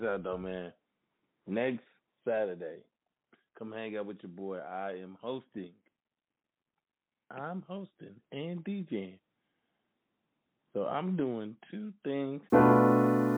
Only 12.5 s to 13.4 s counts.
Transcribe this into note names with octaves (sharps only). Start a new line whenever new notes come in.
B2 A3 D4 F4 B4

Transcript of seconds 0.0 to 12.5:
out though, man. Next Saturday, come hang out with your boy. I am hosting. I'm hosting and DJing. So I'm doing two things